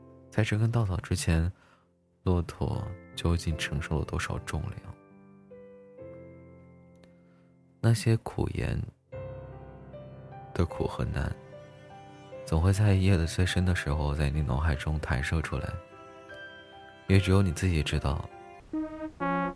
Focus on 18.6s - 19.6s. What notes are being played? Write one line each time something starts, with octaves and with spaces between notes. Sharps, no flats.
D#4
F3 C#4